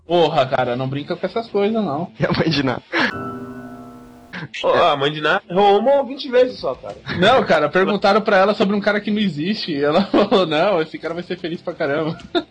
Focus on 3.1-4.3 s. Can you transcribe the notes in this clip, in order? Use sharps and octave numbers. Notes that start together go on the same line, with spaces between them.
G#1 B2 G3 E6 F#6